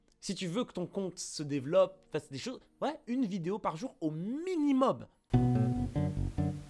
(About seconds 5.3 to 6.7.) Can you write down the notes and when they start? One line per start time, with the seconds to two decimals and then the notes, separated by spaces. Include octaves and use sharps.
5.33 A1 B2 B3
5.55 A2
5.76 F#1
5.96 F#2 D3
6.17 F#1
6.38 F#2 D3